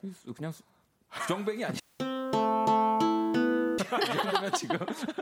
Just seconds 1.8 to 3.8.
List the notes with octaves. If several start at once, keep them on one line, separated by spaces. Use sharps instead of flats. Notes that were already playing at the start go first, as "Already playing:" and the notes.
C4
A3
A3
E4
B3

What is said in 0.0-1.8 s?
그냥 수- 주정뱅이 아니야?